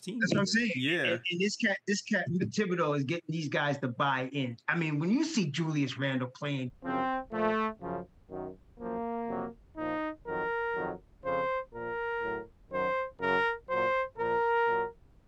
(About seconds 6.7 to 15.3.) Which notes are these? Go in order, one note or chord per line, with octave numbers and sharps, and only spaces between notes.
F#2 C#3 F3 C4
A#2 F3 A3
F#2 C#3 F3
F#2 D#3 F#3
F#2 F3 A#3
F2 C3 F#3
A#2 F3 D#4
F2 D#3 F#3 A#4
F2 D#3 F#3
F2 C#3 F3 C5
A#2 F3 A#4
A2 F#3
F#2 D#3 F#3 C5
F#2 C#3 F#3 A#4
A#2 F#3 C5
A#2 F3 A#4
A#2 F#3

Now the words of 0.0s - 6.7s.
team. That's what I'm saying. Yeah. And, and this cat, this cat, Thibodeau is getting these guys to buy in. I mean, when you see Julius Randle playing